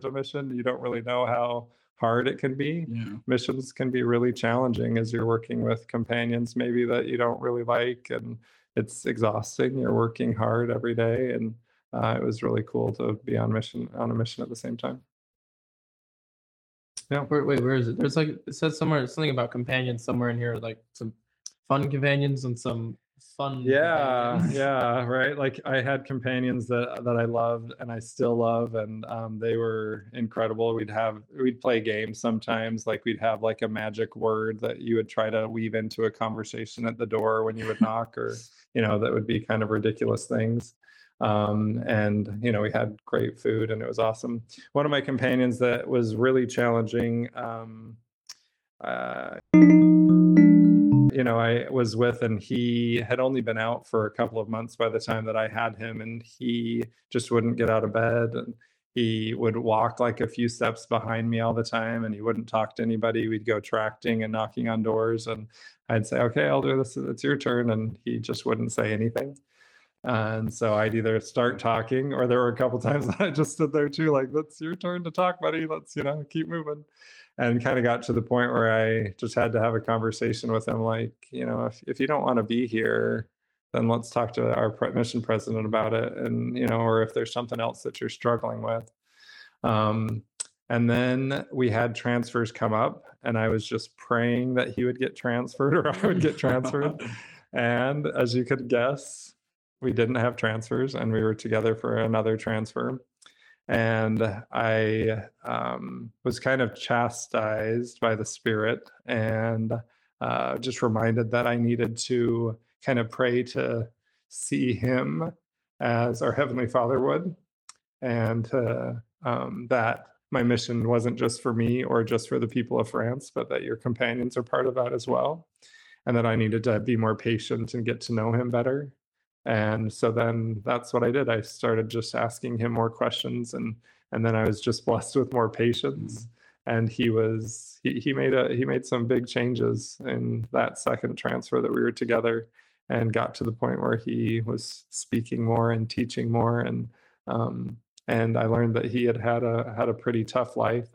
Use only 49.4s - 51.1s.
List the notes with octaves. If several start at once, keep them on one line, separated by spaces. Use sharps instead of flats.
F3 D#4
D4
D#4
F3
F3
G#3 D4
G#3
C3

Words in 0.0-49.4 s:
a mission, you don't really know how hard it can be. Yeah. Missions can be really challenging as you're working with companions, maybe that you don't really like, and it's exhausting. You're working hard every day, and uh, it was really cool to be on mission on a mission at the same time. Wait, wait, where is it? There's like it says somewhere something about companions somewhere in here, like some fun companions and some fun. yeah companions. yeah right like i had companions that that i loved and i still love and um, they were incredible we'd have we'd play games sometimes like we'd have like a magic word that you would try to weave into a conversation at the door when you would knock or you know that would be kind of ridiculous things um, and you know we had great food and it was awesome one of my companions that was really challenging um, uh,